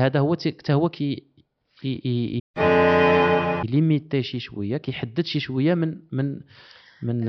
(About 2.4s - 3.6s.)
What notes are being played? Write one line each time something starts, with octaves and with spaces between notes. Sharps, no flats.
F2 D3 G#3 D#5